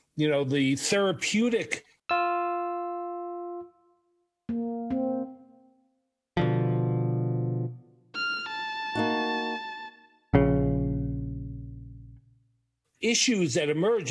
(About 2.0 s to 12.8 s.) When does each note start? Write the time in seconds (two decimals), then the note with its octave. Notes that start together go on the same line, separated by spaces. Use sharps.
2.09 F4 E6
4.49 A#3
4.91 C4
6.37 B2 D3 F3
8.15 F6
8.49 A5
8.95 A#3 D#4 F#4
10.34 A#1 C#3